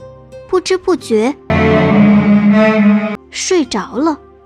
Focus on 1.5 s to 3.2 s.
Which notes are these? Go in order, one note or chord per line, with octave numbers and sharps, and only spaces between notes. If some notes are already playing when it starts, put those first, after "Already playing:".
Already playing: F2 D3 F#3 A3
G#3
A3
G#3